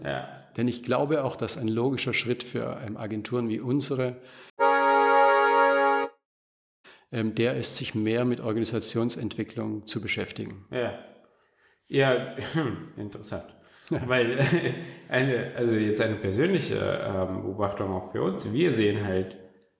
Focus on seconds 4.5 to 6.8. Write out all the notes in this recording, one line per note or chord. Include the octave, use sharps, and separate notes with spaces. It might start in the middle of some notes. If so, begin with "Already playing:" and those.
C#4 G#4 A#4 C#5 A#5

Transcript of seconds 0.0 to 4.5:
Ja. Denn ich glaube auch, dass ein logischer Schritt für ähm, Agenturen wie unsere